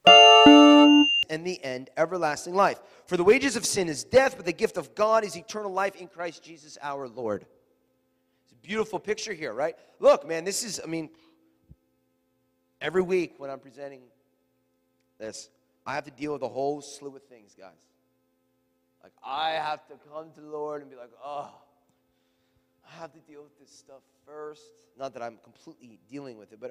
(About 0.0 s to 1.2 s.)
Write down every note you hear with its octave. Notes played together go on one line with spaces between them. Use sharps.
A4 D5 F5 F7
D4